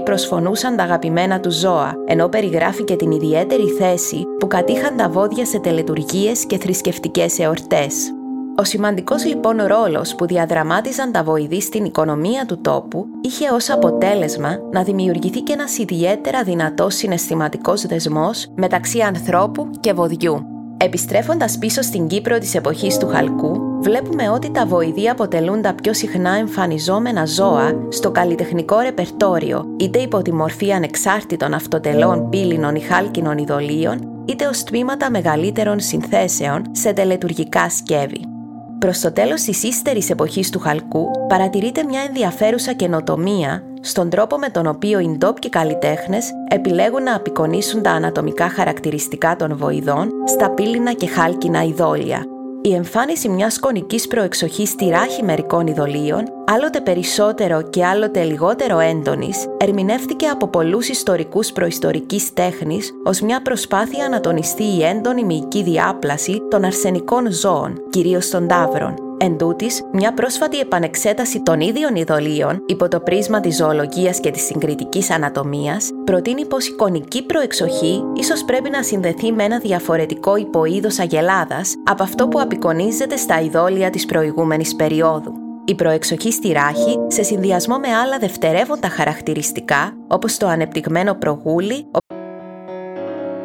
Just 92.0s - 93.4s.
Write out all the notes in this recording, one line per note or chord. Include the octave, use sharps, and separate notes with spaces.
F#3 E4
F#3
F#3
A2 C#4
D#4
C#4
F#3